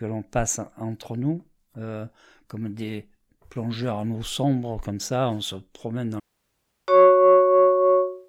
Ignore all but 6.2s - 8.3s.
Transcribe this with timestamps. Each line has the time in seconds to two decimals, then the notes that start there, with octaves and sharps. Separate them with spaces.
6.88 F#4 C#5 C#6